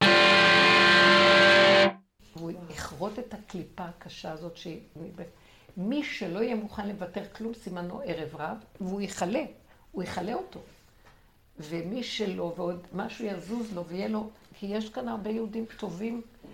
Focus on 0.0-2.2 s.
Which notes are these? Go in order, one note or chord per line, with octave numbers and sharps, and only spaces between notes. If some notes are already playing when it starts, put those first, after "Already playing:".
G3 F4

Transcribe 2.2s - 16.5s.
והוא יכרות את הקליפה הקשה הזאת שהיא... מי שלא יהיה מוכן לוותר כלום, סימנו ערב רב, והוא יכלה, הוא יכלה אותו. ומי שלא, ועוד משהו יזוז לו ויהיה לו, כי יש כאן הרבה יהודים טובים